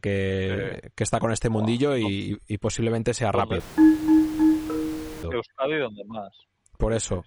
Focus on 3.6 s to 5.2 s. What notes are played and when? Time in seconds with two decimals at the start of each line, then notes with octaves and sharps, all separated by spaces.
3.78 D#4
4.08 D#4
4.39 D#4
4.70 A#4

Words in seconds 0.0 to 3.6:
que, que está con este mundillo y, y posiblemente sea rápido.